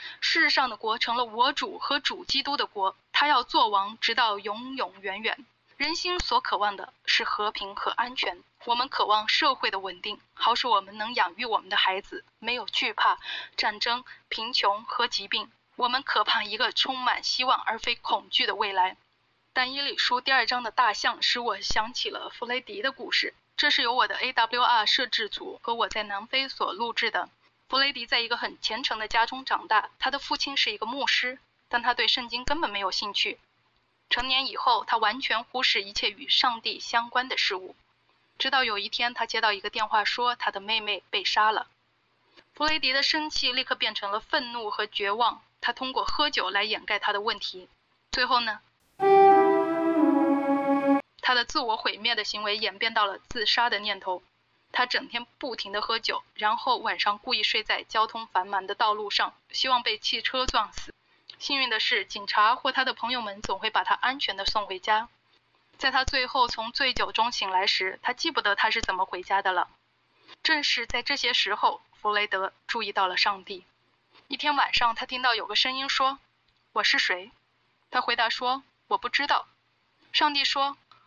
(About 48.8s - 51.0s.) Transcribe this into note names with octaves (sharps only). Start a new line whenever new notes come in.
G4
E4
C#4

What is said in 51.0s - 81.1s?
他的自我毁灭的行为演变到了自杀的念头。他整天不停地喝酒，然后晚上故意睡在交通繁忙的道路上，希望被汽车撞死。幸运的是，警察或他的朋友们总会把他安全的送回家。在他最后从醉酒中醒来时，他记不得他是怎么回家的了。正是在这些时候，弗雷德注意到了上帝。一天晚上，他听到有个声音说：“我是谁？”他回答说：“我不知道。”上帝说